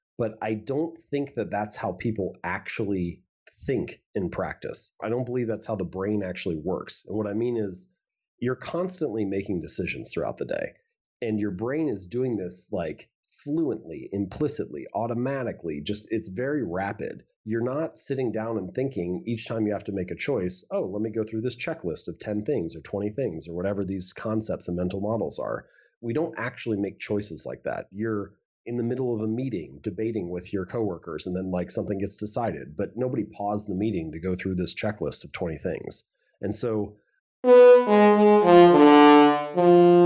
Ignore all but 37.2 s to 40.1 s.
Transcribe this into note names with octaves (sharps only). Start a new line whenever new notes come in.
B3
G#3
G#3
F3
D3
F3